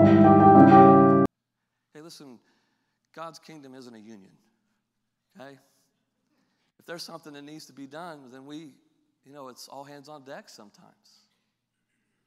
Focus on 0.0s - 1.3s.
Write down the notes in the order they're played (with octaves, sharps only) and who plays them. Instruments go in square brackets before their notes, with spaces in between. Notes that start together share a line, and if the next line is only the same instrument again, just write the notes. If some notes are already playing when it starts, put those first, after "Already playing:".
Already playing: [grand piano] G#2 D#3 G3 E4 E5
G4 G5
G4 G5
C#3 G3 C#4 E4 E5
G4 G5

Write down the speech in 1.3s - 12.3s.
Hey, listen, God's kingdom isn't a union, okay? If there's something that needs to be done, then we, you know, it's all hands on deck sometimes.